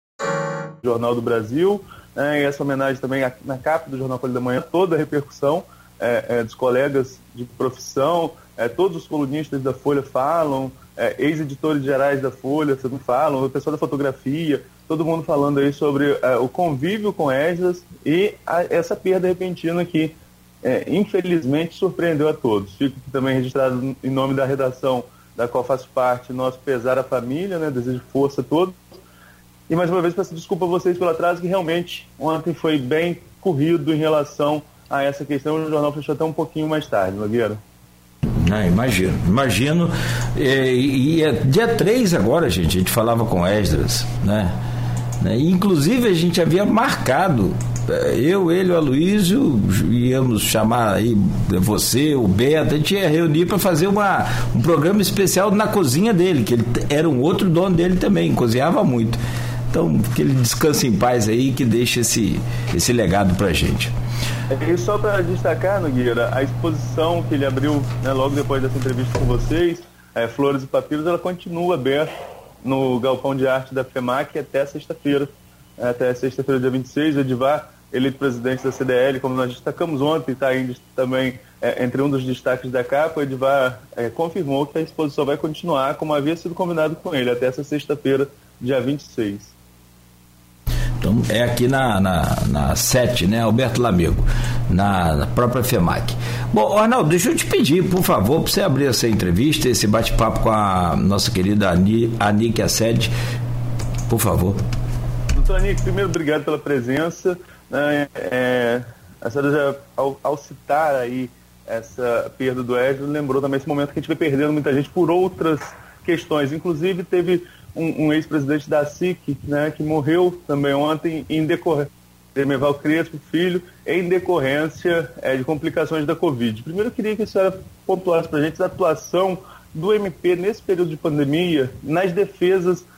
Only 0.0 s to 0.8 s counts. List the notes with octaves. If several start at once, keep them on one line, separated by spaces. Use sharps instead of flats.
D#3 F3 F#3 A3 C#4 D4